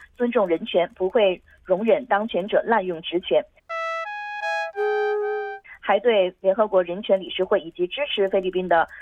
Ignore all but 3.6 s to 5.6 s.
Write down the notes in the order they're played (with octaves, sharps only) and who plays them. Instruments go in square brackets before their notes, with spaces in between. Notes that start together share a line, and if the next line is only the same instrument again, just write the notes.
[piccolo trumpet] E5
G#5
[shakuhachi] E5 [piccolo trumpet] G#5
[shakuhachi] G#4 [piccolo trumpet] G5
[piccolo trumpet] G5